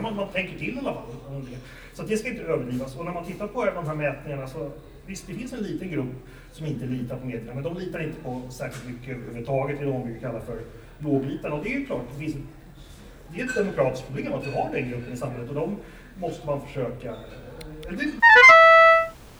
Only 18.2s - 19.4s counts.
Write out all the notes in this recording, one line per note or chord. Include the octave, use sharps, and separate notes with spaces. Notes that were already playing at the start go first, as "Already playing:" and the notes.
A#5
A5
B4
C6
E5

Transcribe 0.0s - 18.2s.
Man, man tänker till i alla fall om det. Så det ska inte överdrivas. Och när man tittar på de här mätningarna så visst, det finns en liten grupp som inte litar på medierna, men de litar inte på särskilt mycket överhuvudtaget. Det är de vi kallar för låglitarna. Och det är ju klart, det, finns, det är ett demokratiskt problem att vi har den gruppen i samhället och de måste man försöka eh, det